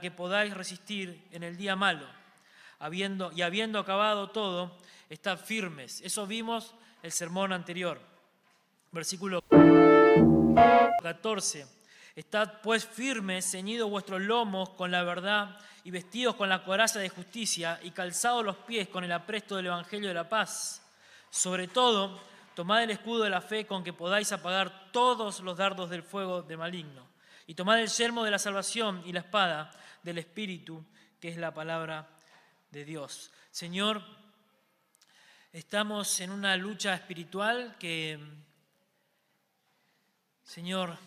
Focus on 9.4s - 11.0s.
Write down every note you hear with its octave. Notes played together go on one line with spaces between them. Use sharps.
E3 D4 F4 A4
D#2 E3
A#3 B3 C#4 F5